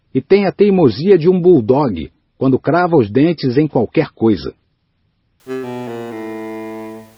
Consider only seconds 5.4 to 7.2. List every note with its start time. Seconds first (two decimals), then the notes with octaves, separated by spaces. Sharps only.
5.48 C3
5.63 B2
5.88 A#2
6.11 A2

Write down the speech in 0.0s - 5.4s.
e tem a teimosia de um bulldog quando crava os dentes em qualquer coisa.